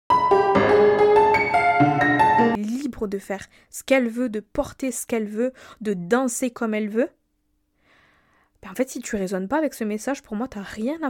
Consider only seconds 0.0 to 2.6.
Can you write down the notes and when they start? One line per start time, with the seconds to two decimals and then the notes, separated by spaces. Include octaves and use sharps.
0.10 B5
0.31 G4
0.55 G#1
0.69 G#4
0.99 G#4
1.16 A5
1.34 C#7
1.54 F5
1.80 D3
2.01 A#6
2.19 A5
2.38 A#3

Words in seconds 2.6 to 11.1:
libre de faire ce qu'elle veut, de porter ce qu'elle veut, de danser comme elle veut. Ben en fait, si tu résonnes pas avec ce message, pour moi, t'as rien à